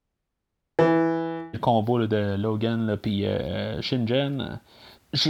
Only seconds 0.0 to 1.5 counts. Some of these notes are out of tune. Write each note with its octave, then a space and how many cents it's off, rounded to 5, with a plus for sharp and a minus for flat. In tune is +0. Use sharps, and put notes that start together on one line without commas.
E3 +0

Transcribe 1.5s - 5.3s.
le combo de Logan, puis euh, Shinjen. Je,